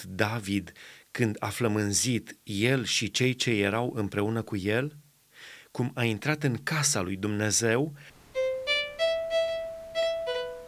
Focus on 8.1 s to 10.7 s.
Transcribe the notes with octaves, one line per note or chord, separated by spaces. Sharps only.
C5
D5
E5
E5
E5
B4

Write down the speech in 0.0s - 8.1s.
David când a flămânzit el și cei ce erau împreună cu el? Cum a intrat în casa lui Dumnezeu,